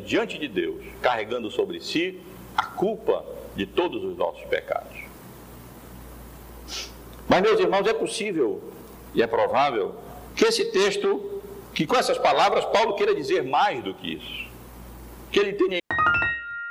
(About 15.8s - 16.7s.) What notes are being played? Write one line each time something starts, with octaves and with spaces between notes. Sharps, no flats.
A#6
D#6
F6
E7
A#6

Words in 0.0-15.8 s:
diante de Deus, carregando sobre si a culpa de todos os nossos pecados. Mas, meus irmãos, é possível e é provável que esse texto, que com essas palavras Paulo queira dizer mais do que isso que ele tenha